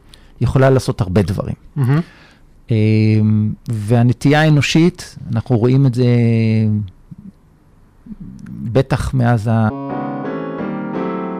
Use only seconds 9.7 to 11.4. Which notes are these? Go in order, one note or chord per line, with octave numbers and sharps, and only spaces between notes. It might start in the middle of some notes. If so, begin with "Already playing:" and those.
Already playing: C#3
D#3 G#3 B3 D4 F#4
C3 E3 A3 C#4
D#3 G3 A#3
C3 F#3 A3 C4 E4 G4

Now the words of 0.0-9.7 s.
יכולה לעשות הרבה דברים. Mm-hmm. אה, והנטייה האנושית, אנחנו רואים את זה בטח מאז